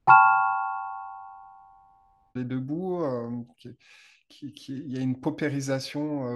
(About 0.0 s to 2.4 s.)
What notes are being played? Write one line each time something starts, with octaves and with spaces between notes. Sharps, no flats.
G5 A5 B5 C#6 F6 E7